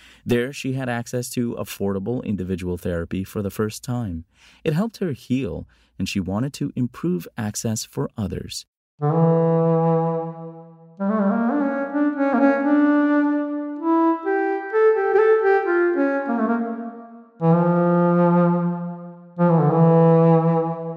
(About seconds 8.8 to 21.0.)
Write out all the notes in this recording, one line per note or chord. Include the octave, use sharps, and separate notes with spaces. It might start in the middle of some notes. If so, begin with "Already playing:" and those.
D3
E3
G3
A3
G3
A#3
D4
C#4
D4
C#4
A#3
C#4
D4
E4
G4
A4
G4
G4
A4
G4
F4
C#4
A#3
A3
A#3
E3
F3
F3
E3
D3
E3